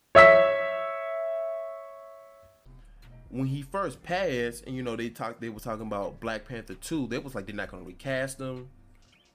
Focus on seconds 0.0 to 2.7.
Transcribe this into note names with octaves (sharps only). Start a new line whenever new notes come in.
C#5 E5 E6 B6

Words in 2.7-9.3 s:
when he first passed, and you know, they talked, they were talking about Black Panther two. They was like they're not gonna recast him.